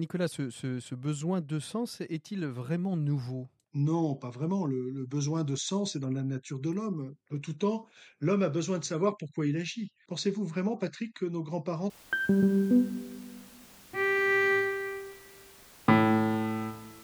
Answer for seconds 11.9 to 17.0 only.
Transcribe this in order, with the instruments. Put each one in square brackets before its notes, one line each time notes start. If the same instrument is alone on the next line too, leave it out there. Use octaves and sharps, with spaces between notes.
[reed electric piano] G6
G3
G3
B3
[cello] G4
[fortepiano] A2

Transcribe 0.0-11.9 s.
Nicolas, ce, ce- ce besoin de sens est-il vraiment nouveau? Non, pas vraiment. Le, le besoin de sens est dans la nature de l'homme. De tout temps, l'homme a besoin de savoir pourquoi il agit. Pensez-vous vraiment, Patrick, que nos grands-parents